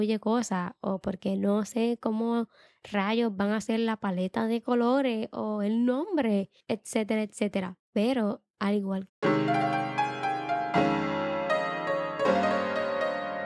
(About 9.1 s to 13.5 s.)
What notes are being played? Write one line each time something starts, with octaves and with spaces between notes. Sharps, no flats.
C3 D#3 G#3 C#5
F5
G5
F5
G5
G#5
G5
F5
F2 D#3 G#3 C#4 F5
D#5
C#5
C#5
G2 G3 A#3 C#4 C5
F5
D#5
C#5
D#5
D#5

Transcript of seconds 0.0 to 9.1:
o Y cosa o porque no sé cómo rayos van a ser la paleta de colores o el nombre, etcétera, etcétera. Pero al igual